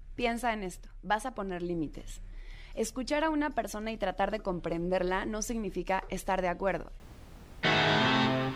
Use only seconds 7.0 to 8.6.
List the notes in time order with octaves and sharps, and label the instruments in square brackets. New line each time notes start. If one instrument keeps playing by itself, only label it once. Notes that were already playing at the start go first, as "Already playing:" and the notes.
[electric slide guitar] D#3 F#4 G#4 [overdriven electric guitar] A3 E4
[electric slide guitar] C3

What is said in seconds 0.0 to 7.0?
piensa en esto, vas a poner límites. Escuchar a una persona y tratar de comprenderla no significa estar de acuerdo.